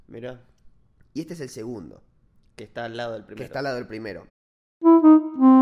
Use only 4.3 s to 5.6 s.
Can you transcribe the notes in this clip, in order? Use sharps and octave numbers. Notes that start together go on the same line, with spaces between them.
E4
D#4
C4